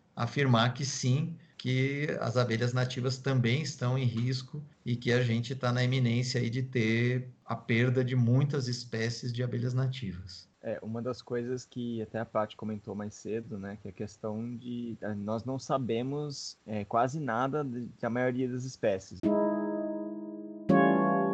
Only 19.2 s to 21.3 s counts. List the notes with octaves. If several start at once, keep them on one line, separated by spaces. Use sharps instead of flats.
G#3 D#4 E4
E3 G3 A3 C#4 F4 C#5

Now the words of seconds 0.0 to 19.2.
afirmar que sim, que as abelhas nativas também estão em risco e que a gente está na iminência aí de ter a perda de muitas espécies de abelhas nativas. É, uma das coisas que até a Paty comentou mais cedo, né, que é a questão de nós não sabemos é, quase nada da maioria das espécies.